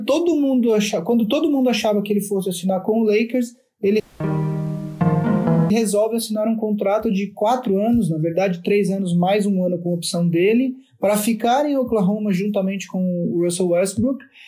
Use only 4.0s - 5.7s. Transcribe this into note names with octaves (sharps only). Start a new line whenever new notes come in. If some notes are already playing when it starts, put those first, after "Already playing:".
D#3 G3
G#2 D#3 F3
F3 G#3 A#3
E3